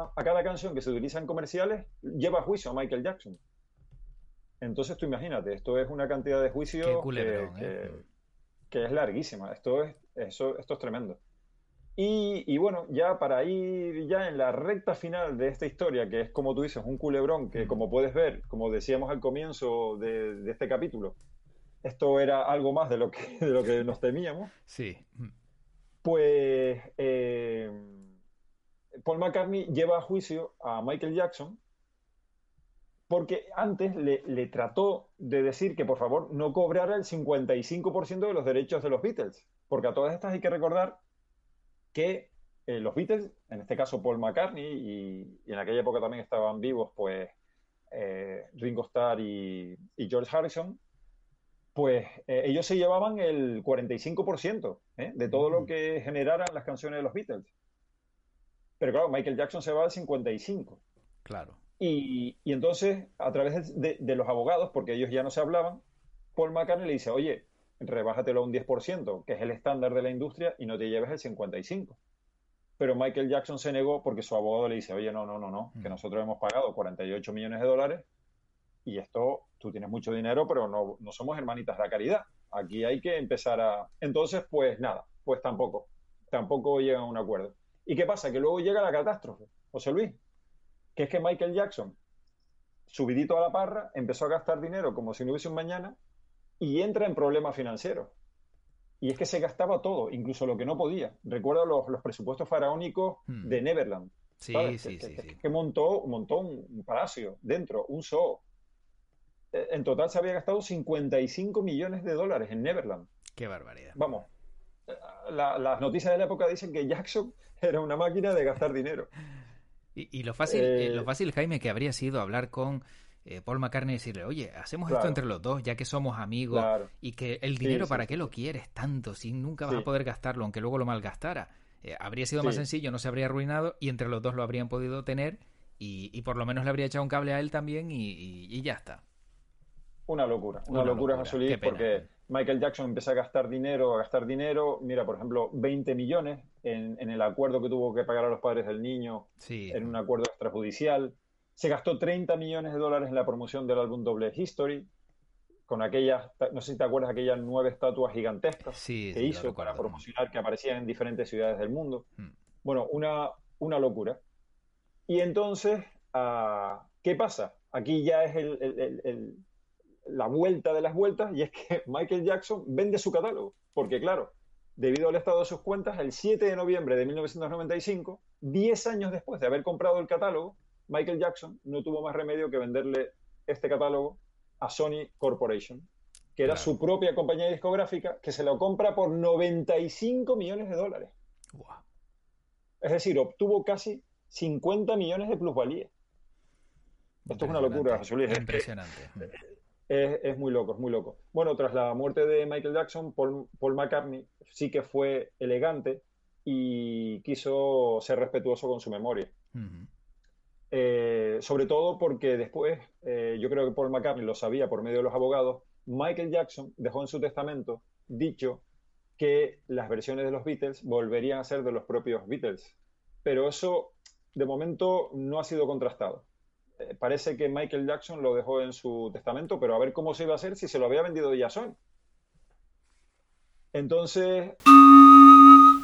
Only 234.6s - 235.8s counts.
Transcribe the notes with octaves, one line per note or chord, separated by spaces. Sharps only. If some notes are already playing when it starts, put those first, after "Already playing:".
C#4 D#6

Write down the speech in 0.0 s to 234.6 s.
a cada canción que se utiliza en comerciales lleva a juicio a Michael Jackson. Entonces tú imagínate, esto es una cantidad de juicio ¿eh? que, es larguísima. Esto es, eso, esto es tremendo. Y, bueno, ya para ir ya en la recta final de esta historia, que es como tú dices, un culebrón, que como puedes ver, como decíamos al comienzo de, este capítulo, esto era algo más de lo que, de lo que nos temíamos. Sí. Pues eh, Paul McCartney lleva a juicio a Michael Jackson porque antes le, trató de decir que por favor no cobrara el 55% de los derechos de los Beatles, porque a todas estas hay que recordar que eh, los Beatles, en este caso Paul McCartney, y, en aquella época también estaban vivos pues eh, Ringo Starr y, George Harrison, pues eh, ellos se llevaban el 45% de todo lo mm. que generaran las canciones de los Beatles. Pero claro, Michael Jackson se va al 55. Claro. Y, entonces, a través de, los abogados, porque ellos ya no se hablaban, Paul McCartney le dice, oye, rebájatelo a un 10%, que es el estándar de la industria, y no te lleves el 55%. Pero Michael Jackson se negó porque su abogado le dice, oye, no, no, no, no, que mm. nosotros hemos pagado 48 millones de dólares y esto, tú tienes mucho dinero, pero no, no somos hermanitas de la caridad. Aquí hay que empezar a... Entonces, pues nada, pues tampoco, tampoco llega a un acuerdo. ¿Y qué pasa? Que luego llega la catástrofe, José Luis, que es que Michael Jackson, subidito a la parra, empezó a gastar dinero como si no hubiese un mañana y entra en problemas financieros. Y es que se gastaba todo, incluso lo que no podía. Recuerdo los, presupuestos faraónicos hmm. de Neverland. Sí, sí, sí, que, montó, montó un, palacio dentro, un zoo. E, en total se había gastado 55 millones de dólares en Neverland. Qué barbaridad. Vamos, las noticias de la época dicen que Jackson era una máquina de gastar dinero. Y, lo fácil, eh, lo fácil, Jaime, que habría sido hablar con eh, Paul McCartney y decirle, oye, hacemos esto entre los dos, ya que somos amigos, y que el dinero, ¿para qué lo quieres tanto? Si nunca vas a poder gastarlo, aunque luego lo malgastara. Eh, habría sido más sencillo, no se habría arruinado, y entre los dos lo habrían podido tener, y, por lo menos le habría echado un cable a él también, y, ya está. Una locura, una, locura, locura porque Michael Jackson empieza a gastar dinero, a gastar dinero. Mira, por ejemplo, 20 millones en, el acuerdo que tuvo que pagar a los padres del niño en un acuerdo extrajudicial. Se gastó 30 millones de dólares en la promoción del álbum Doble History, con aquellas, no sé si te acuerdas, aquellas nueve estatuas gigantescas que hizo para promocionar, que aparecían en diferentes ciudades del mundo. Hmm. Bueno, una, una locura. Y entonces, ah, ¿qué pasa? Aquí ya es el la vuelta de las vueltas y es que Michael Jackson vende su catálogo, porque claro, debido al estado de sus cuentas, el 7 de noviembre de 1995, 10 años después de haber comprado el catálogo, Michael Jackson no tuvo más remedio que venderle este catálogo a Sony Corporation, que era su propia compañía discográfica, que se lo compra por 95 millones de dólares. Es decir, obtuvo casi 50 millones de plusvalía. Esto es una locura, José Impresionante es, muy loco, es muy loco. Bueno, tras la muerte de Michael Jackson, Paul, McCartney sí que fue elegante y quiso ser respetuoso con su memoria. Eh, sobre todo porque después, eh, yo creo que Paul McCartney lo sabía por medio de los abogados, Michael Jackson dejó en su testamento dicho que las versiones de los Beatles volverían a ser de los propios Beatles. Pero eso, de momento, no ha sido contrastado. Eh, parece que Michael Jackson lo dejó en su testamento, pero a ver cómo se iba a hacer si se lo había vendido ya Sony. Entonces,